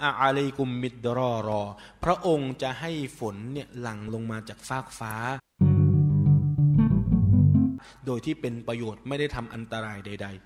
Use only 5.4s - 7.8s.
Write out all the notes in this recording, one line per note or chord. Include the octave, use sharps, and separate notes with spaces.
G2 D3 F#3
D3
D3
G2
D3
D3
D3
A1 A3
A1 E3 G3
A1
F#3 A3
G2
G3 B3
D3
A3 C4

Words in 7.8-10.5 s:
โดยที่เป็นประโยชน์ไม่ได้ทำอันตรายใด